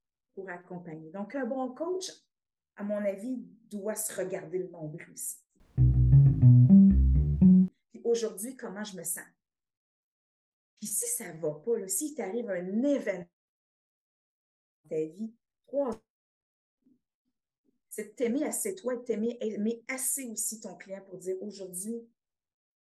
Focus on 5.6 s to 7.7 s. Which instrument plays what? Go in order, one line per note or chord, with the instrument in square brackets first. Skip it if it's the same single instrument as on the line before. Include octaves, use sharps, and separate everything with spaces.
[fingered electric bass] B1
B1
C#3
G#1
B2
G3
C2
D2
F#3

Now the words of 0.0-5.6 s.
pour accompagner. Donc, un bon coach, à mon avis, doit se regarder le nombril aussi.